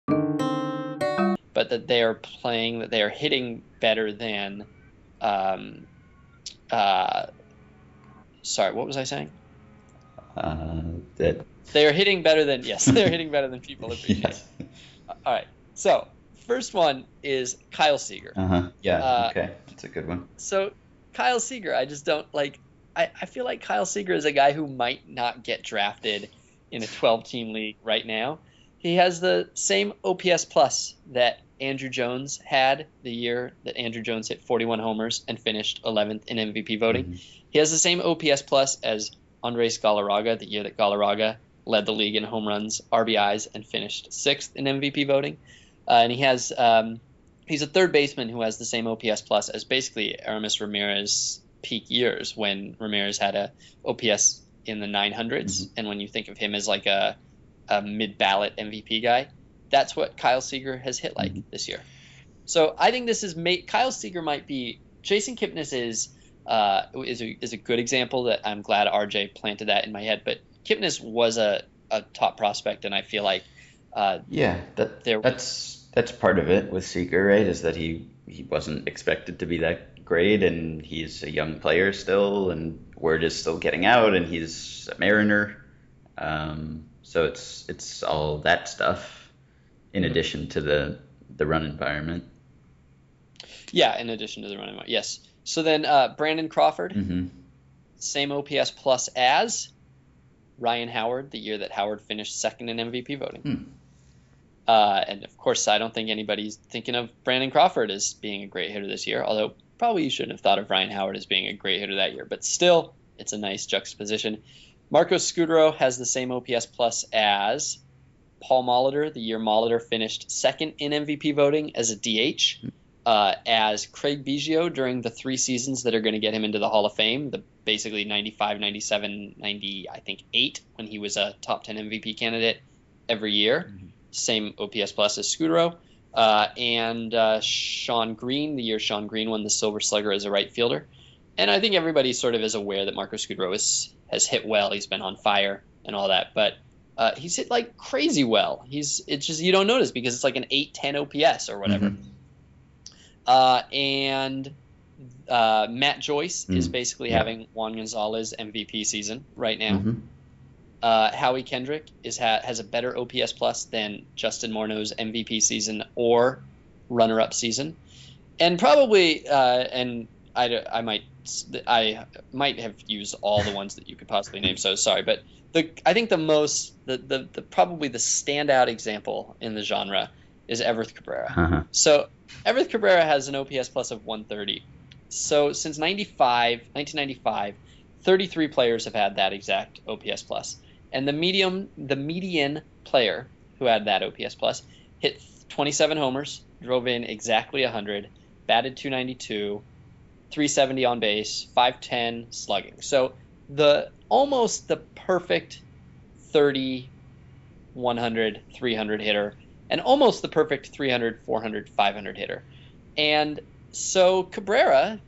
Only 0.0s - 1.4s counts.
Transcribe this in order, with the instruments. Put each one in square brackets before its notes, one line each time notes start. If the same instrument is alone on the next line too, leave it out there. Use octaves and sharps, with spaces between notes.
[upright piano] D3 D#3 [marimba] D#5 D6
[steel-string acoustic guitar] C4
[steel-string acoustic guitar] F#4 [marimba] D5
[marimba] G3 F4 E5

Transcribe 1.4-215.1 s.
but that they are playing, that they are hitting better than. Um, uh, sorry, what was I saying? Uh, that they are hitting better than yes, they're hitting better than people appreciate. yes. All right, so first one is Kyle Seager. Uh-huh. Yeah. Uh, okay, that's a good one. So Kyle Seager, I just don't like. I, I feel like Kyle Seager is a guy who might not get drafted in a 12 team league right now. He has the same OPS plus that Andruw Jones had the year that Andruw Jones hit 41 homers and finished 11th in MVP voting. Mm-hmm. He has the same OPS plus as Andres Galarraga the year that Galarraga led the league in home runs, RBIs, and finished sixth in MVP voting. Uh, and he has um, he's a third baseman who has the same OPS plus as basically Aramis Ramirez peak years when Ramirez had a OPS in the 900s. Mm-hmm. And when you think of him as like a, a mid ballot MVP guy, that's what Kyle Seager has hit like mm-hmm. this year. So I think this is Kyle Seager might be Jason Kipnis is uh, is a, is a good example that I'm glad RJ planted that in my head. But Kipnis was a, a top prospect, and I feel like uh, yeah, that there, that's that's part of it with Seager, right? Is that he he wasn't expected to be that great, and he's a young player still, and word is still getting out, and he's a Mariner. Um, so it's it's all that stuff in mm-hmm. addition to the the run environment. Yeah, in addition to the run environment, yes. So then uh, Brandon Crawford, mm-hmm. same OPS plus as Ryan Howard, the year that Howard finished second in MVP voting. Hmm. Uh, and of course, I don't think anybody's thinking of Brandon Crawford as being a great hitter this year, although probably you shouldn't have thought of Ryan Howard as being a great hitter that year. But still, it's a nice juxtaposition. Marcos Scutaro has the same OPS plus as Paul Molitor, the year Molitor finished second in MVP voting as a DH, uh, as Craig Biggio during the three seasons that are going to get him into the Hall of Fame, the basically 95, 97, 90, I think 8, when he was a top 10 MVP candidate every year. Mm-hmm. Same OPS plus as Scutaro. Uh, and uh, Shawn Green, the year Shawn Green won the Silver Slugger as a right fielder. And I think everybody sort of is aware that Marco Scutaro is, has hit well. He's been on fire and all that. But uh, he's hit like crazy well. He's it's just you don't notice because it's like an 810 OPS or whatever. Mm-hmm. Uh, and uh, Matt Joyce mm-hmm. is basically yeah. having Juan Gonzalez MVP season right now. Mm-hmm. uh, Howie Kendrick is ha- has a better OPS plus than Justin Morneau's MVP season or runner-up season, and probably uh, and I, I might I might have used all the ones that you could possibly name. So sorry, but the I think the most the the, the probably the standout example in the genre is Everth Cabrera. Uh-huh. So Everth Cabrera has an OPS plus of 130. So since 95, 1995, 33 players have had that exact OPS plus. And the medium the median player who had that OPS plus hit 27 homers, drove in exactly 100, batted 292, 370 on base, 510 slugging. So the almost the perfect 30 100 300 hitter and almost the perfect 300 400 500 hitter. And so Cabrera